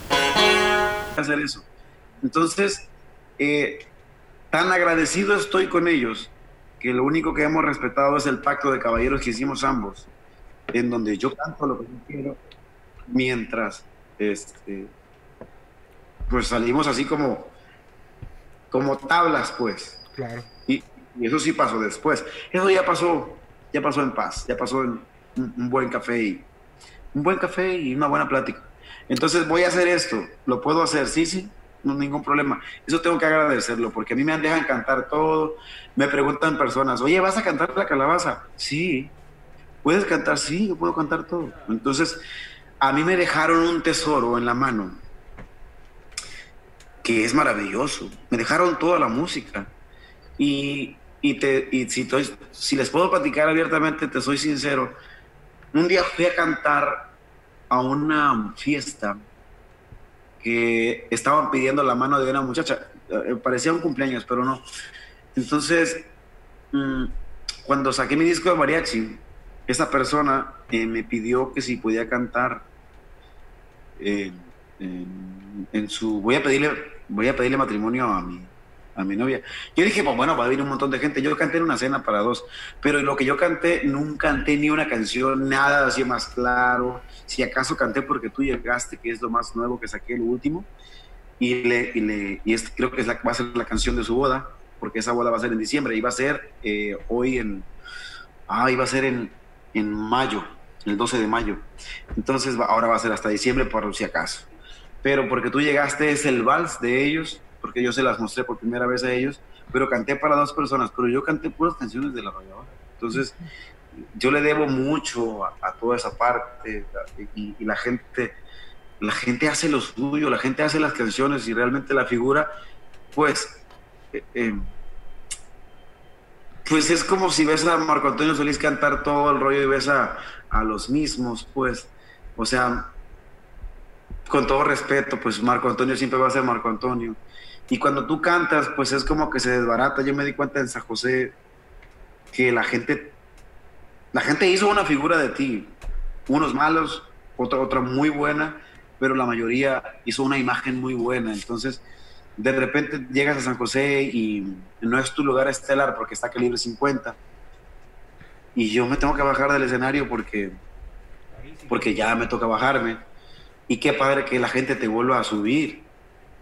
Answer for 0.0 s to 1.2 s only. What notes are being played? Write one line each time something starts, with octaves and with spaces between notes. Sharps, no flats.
C#3 B4
G#3 F#4